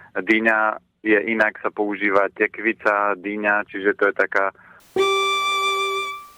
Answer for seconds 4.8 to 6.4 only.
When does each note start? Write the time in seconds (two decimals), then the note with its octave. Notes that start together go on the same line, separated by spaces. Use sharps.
4.96 G4 D6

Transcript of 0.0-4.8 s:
dyňa je inak sa používa tekvica, dyňa, čiže to je taká